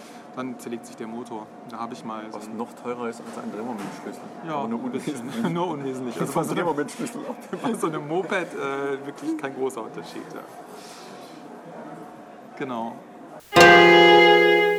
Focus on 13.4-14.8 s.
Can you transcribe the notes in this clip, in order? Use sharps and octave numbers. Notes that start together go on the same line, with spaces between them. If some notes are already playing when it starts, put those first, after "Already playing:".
F3 F4 G4 G#4 B4 C5